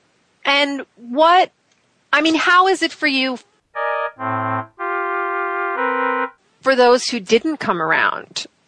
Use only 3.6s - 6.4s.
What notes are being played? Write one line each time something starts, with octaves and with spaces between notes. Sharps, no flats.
A#4 D5 D#5 G#5
A2 C4
F4 G4
C4 A#4 B4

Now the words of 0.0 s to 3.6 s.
And what, I mean, how is it for you